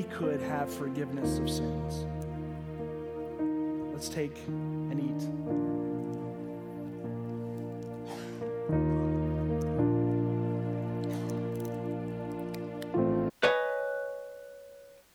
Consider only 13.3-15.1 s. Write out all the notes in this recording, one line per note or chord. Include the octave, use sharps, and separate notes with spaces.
B4 C#5 D#5 G#5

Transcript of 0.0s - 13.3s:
could have forgiveness of sins. Let's take and eat.